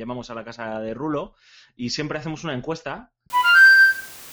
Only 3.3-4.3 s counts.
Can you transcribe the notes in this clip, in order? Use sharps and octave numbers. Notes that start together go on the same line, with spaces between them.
B5
F6
G6